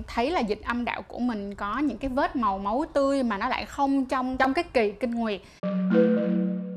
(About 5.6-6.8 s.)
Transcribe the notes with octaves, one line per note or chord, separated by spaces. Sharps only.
F#3
A3 E4 B4
F#3